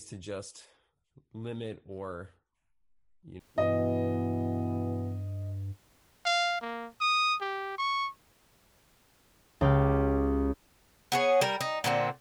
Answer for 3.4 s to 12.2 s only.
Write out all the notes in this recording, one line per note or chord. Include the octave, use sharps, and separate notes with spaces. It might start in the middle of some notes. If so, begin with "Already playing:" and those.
G2 B2 E3 B3 D#5
F5
A#3
D#6
G4
C#6
C#2 G4 F6
B3 G#4 C#5
G3 A#4
D#4
A#2 D3 B3 C4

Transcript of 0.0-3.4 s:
to just limit or, you